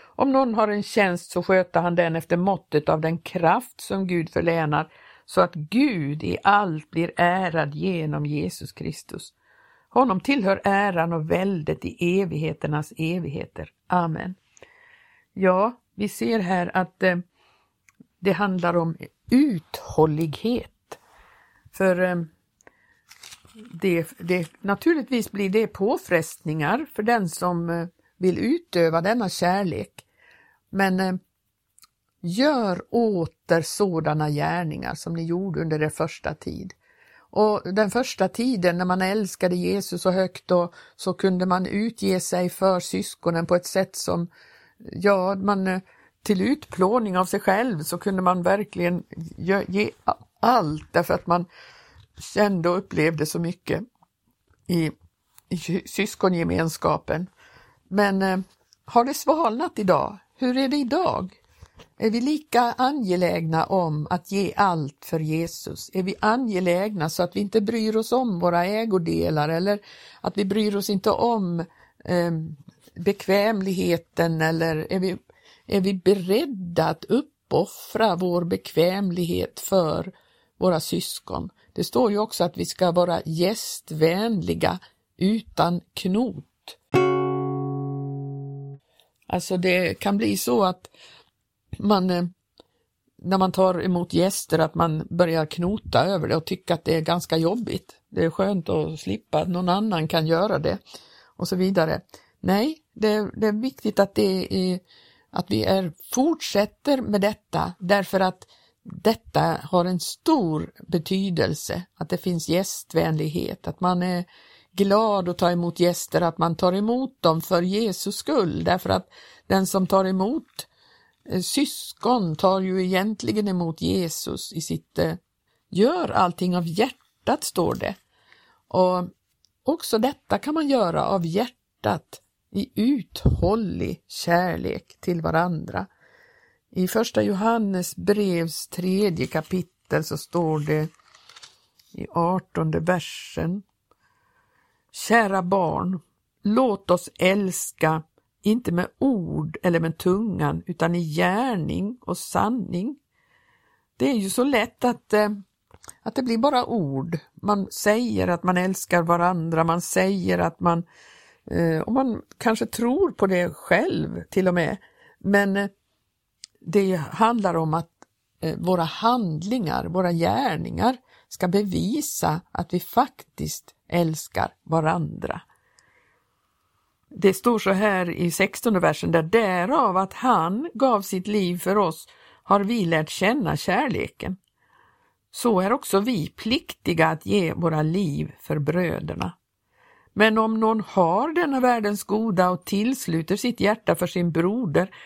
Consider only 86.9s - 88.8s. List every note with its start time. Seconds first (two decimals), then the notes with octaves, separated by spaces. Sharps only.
86.94 C#3 F#4